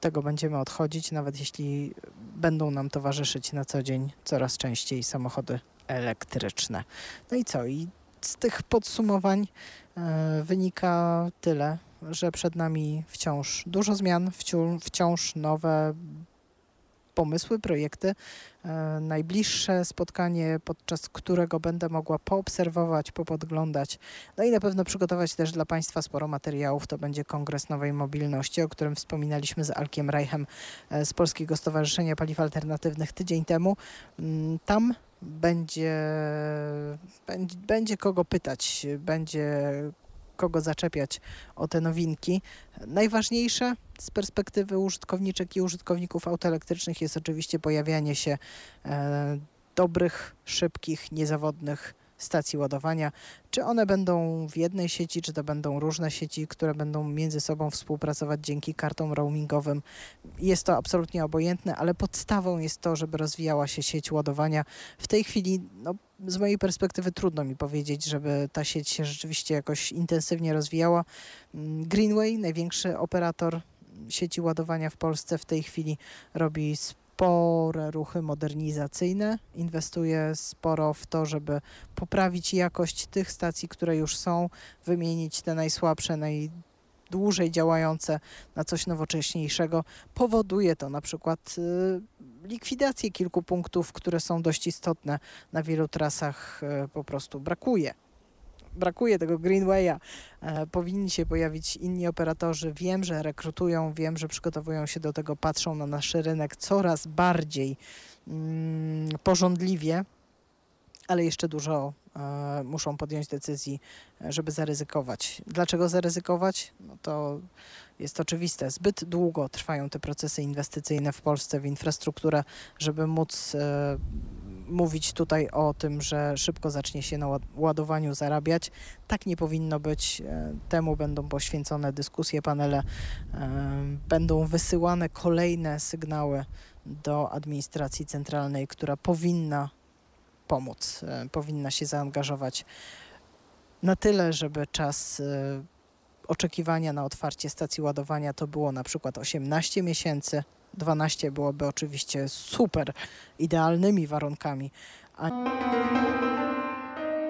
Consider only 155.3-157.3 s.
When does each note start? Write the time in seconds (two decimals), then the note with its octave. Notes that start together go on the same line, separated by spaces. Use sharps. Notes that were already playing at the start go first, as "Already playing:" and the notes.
Already playing: B3
155.46 C4
155.61 B3
155.72 A#3
155.84 B3
155.95 C4
156.07 C4
156.22 C4
156.37 D4
156.97 D#4